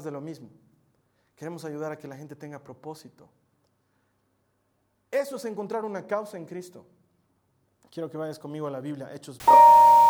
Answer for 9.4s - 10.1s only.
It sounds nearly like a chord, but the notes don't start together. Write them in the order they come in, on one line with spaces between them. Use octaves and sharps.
A#5 D#5 D5